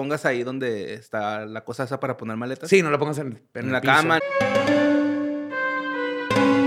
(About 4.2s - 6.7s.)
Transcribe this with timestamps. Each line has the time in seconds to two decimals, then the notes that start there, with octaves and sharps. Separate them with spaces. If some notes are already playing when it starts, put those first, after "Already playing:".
Already playing: C#5
4.41 C4
4.55 C#4
4.67 D4
5.51 C5
5.94 B4
6.31 C4
6.35 C#4 B4